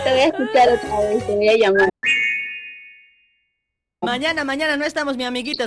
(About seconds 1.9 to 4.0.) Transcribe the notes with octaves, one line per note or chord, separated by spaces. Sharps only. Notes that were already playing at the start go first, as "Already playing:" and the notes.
A6 A#6 C7 C#7 D#7 F7